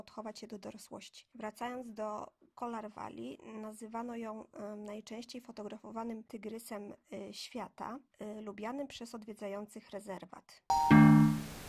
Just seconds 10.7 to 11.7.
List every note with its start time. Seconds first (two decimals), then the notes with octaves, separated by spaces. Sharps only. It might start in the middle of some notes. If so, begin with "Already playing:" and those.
Already playing: G5 A#5
10.91 D#3 A3 D4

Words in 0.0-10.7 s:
odchować je do dorosłości. Wracając do Kolar nazywano ją najczęściej fotografowanym tygrysem y, świata, y, lubianym przez odwiedzających rezerwat.